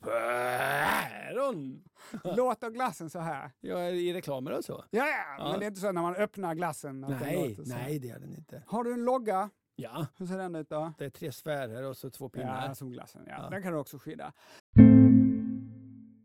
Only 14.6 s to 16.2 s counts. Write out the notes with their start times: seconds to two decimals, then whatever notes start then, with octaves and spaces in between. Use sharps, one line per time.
14.76 A2 A3 C4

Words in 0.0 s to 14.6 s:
Päron! Låter glassen så här? Är i reklamer och så. Ja, ja, men det är inte så när man öppnar glassen. Nej, låter så. nej det är den inte. Har du en logga? Ja, Hur ser den ut då? det är tre sfärer och så två pinnar. Ja, som glassen. Ja. Den kan du också skydda.